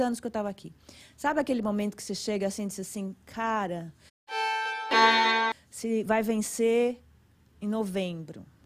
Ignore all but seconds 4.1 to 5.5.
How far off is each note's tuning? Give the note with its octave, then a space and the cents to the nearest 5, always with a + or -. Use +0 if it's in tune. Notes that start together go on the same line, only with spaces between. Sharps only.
A4 +0 G5 +0
A3 +35 F#4 +10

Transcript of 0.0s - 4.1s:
anos que eu estava aqui. Sabe aquele momento que você chega assim e diz assim, cara,